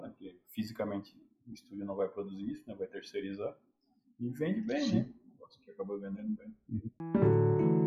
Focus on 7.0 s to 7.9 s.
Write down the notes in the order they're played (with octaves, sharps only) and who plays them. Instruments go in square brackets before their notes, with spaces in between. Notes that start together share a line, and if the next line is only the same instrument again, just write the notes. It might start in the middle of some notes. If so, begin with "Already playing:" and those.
Already playing: [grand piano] E3
G3
[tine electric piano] A2 [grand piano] D3 F#3
[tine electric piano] E3 A3 E4